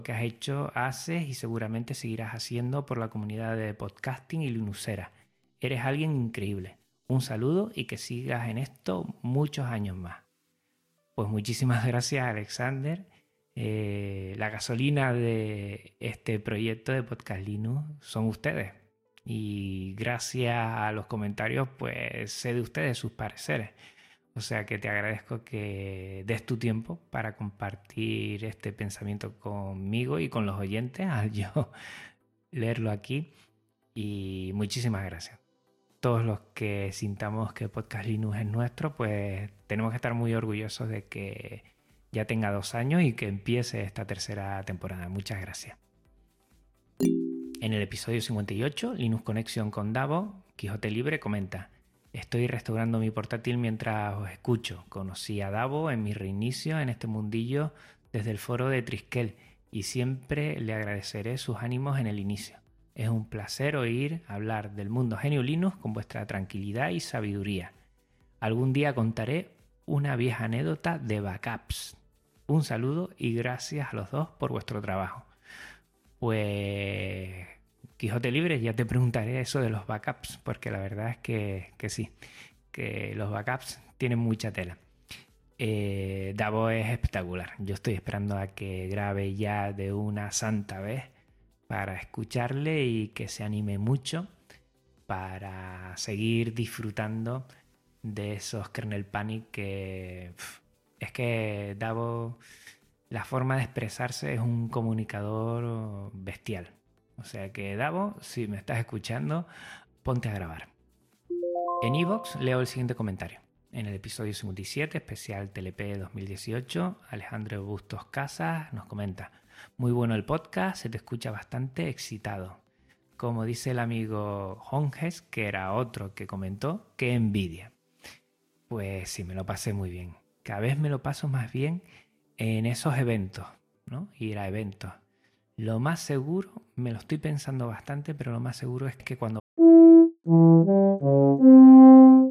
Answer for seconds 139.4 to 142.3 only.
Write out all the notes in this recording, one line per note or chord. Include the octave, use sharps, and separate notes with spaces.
E4
E3
G3
C#3
C4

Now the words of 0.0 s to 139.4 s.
que has hecho, haces y seguramente seguirás haciendo por la comunidad de podcasting y Linuxera. Eres alguien increíble. Un saludo y que sigas en esto muchos años más. Pues muchísimas gracias Alexander. Eh, la gasolina de este proyecto de Podcast Linux son ustedes. Y gracias a los comentarios, pues sé de ustedes sus pareceres. O sea que te agradezco que des tu tiempo para compartir este pensamiento conmigo y con los oyentes al yo leerlo aquí. Y muchísimas gracias. Todos los que sintamos que Podcast Linux es nuestro, pues tenemos que estar muy orgullosos de que ya tenga dos años y que empiece esta tercera temporada. Muchas gracias. En el episodio 58, Linux Conexión con Davo, Quijote Libre comenta. Estoy restaurando mi portátil mientras os escucho. Conocí a Davo en mi reinicio en este mundillo desde el foro de Triskel y siempre le agradeceré sus ánimos en el inicio. Es un placer oír hablar del mundo genio Linux con vuestra tranquilidad y sabiduría. Algún día contaré una vieja anécdota de backups. Un saludo y gracias a los dos por vuestro trabajo. Pues Quijote Libre, ya te preguntaré eso de los backups, porque la verdad es que, sí, que los backups tienen mucha tela. Eh, Davo es espectacular. Yo estoy esperando a que grabe ya de una santa vez para escucharle y que se anime mucho para seguir disfrutando de esos kernel panic que es que Davo la forma de expresarse es un comunicador bestial. O sea que Davo, si me estás escuchando, ponte a grabar. En Evox leo el siguiente comentario. En el episodio 57, especial TLP 2018, Alejandro Bustos Casas nos comenta, muy bueno el podcast, se te escucha bastante excitado. Como dice el amigo Honges, que era otro que comentó, qué envidia. Pues sí, me lo pasé muy bien. Cada vez me lo paso más bien en esos eventos, ¿no? Ir a eventos. Lo más seguro, me lo estoy pensando bastante, pero lo más seguro es que cuando